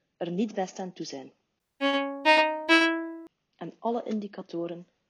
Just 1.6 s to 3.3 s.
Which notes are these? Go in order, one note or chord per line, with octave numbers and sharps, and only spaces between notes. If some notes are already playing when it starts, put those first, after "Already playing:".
C#4
D#4
E4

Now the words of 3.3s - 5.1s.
en alle indicatoren